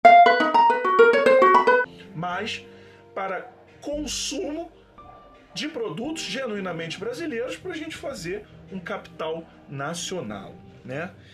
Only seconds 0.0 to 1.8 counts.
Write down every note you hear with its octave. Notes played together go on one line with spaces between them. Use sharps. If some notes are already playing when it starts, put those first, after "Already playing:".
F5
B4
D#4
A#5
B4
F#4
A#4
C#5
C5
F#4
B5
B4